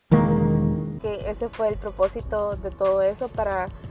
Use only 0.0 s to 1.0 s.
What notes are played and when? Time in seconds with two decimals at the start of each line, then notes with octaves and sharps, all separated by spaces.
0.11 E1 D#3 G#3 A#3